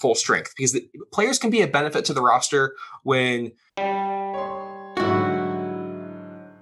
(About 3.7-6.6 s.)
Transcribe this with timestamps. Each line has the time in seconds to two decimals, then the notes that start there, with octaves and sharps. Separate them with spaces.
3.77 G3
4.34 C#5 C6
4.97 G#2 D3 F#3 E4 F#4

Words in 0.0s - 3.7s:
full strength because the, players can be a benefit to the roster when